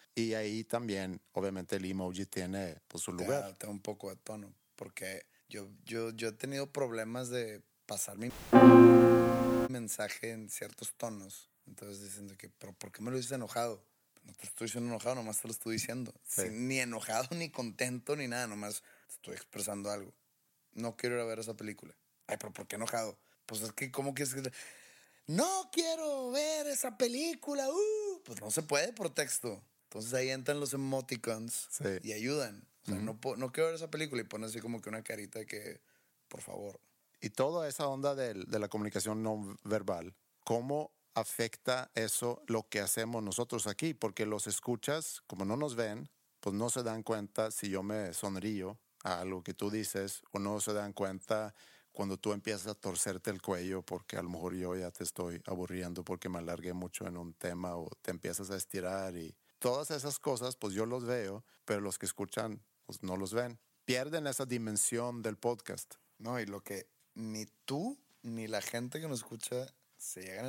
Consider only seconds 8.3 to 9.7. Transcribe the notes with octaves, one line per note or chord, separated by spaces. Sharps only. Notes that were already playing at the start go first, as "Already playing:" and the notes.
A#2 F3 C4